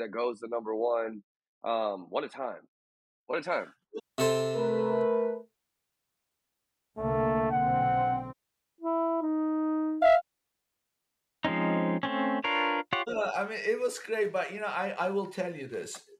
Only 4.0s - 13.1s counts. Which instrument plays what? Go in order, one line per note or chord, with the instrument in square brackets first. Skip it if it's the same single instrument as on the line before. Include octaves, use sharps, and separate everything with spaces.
[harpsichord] C3 A4 C5
[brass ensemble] A3 A#4 B4
[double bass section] C2 D3 A#3 [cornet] A3
[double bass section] B1 D3 C4 [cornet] F#5
[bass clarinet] E4
D#4
[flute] E5 [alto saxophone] F5
[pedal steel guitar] F3 G#3 C4 C#4 D#4
A3 C4 C#4
D4 F4 A#4 B4 C#5
F4 G4 C#5 F#5